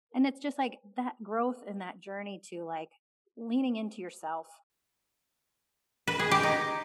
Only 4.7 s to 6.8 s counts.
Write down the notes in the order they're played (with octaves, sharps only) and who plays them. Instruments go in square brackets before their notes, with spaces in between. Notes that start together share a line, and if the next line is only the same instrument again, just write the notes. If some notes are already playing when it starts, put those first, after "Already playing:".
[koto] B4
G#4
G4
D#4